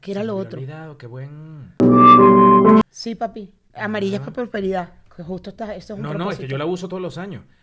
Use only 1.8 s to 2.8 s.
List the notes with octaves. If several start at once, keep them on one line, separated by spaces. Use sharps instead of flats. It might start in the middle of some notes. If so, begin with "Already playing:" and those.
Already playing: B1 A2 G3
D6
G3 C6
A3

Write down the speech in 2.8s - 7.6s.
Sí, papi. Amarilla es Ah. por prosperidad. Que justo está. Eso es un No, no, es que yo la uso todos los años,